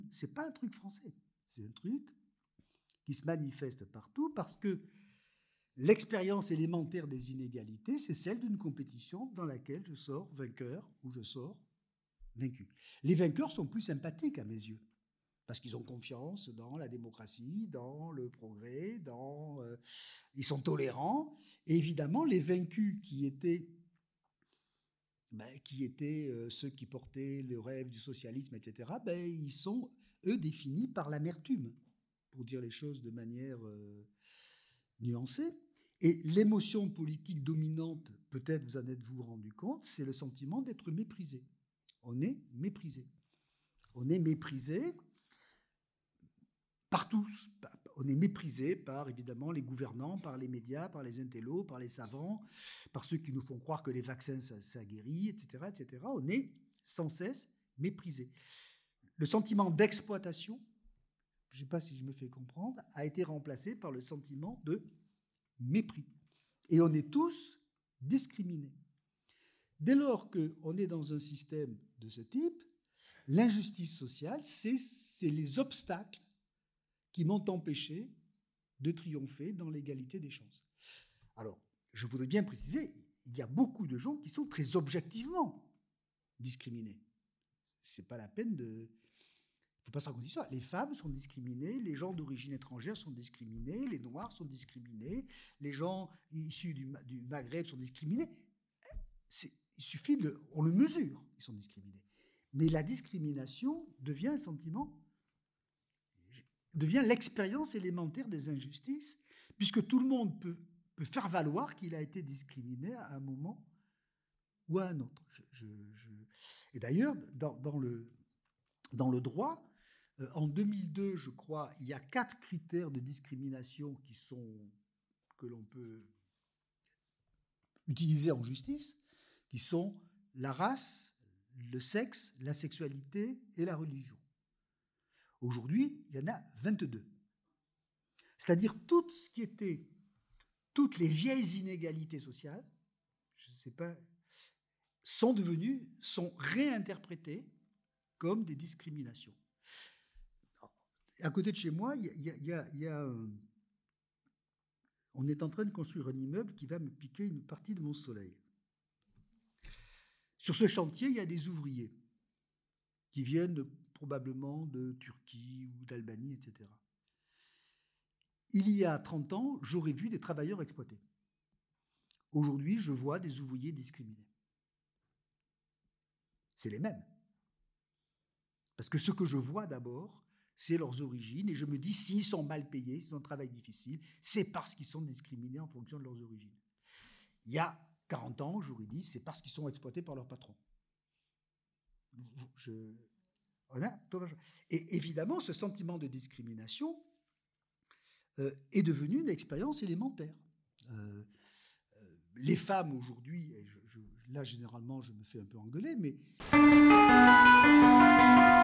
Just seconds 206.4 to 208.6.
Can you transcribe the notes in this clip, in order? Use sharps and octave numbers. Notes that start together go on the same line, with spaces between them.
D4
D4
G#4
B3
B4
B4
D4
B3
F4
B3
F4